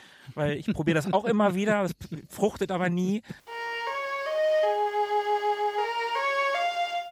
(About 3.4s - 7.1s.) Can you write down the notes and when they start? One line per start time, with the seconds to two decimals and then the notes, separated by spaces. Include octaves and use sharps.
3.50 A#4
3.87 C#5
4.26 D#5
4.63 G#4
5.78 A#4
6.15 C#5
6.55 F5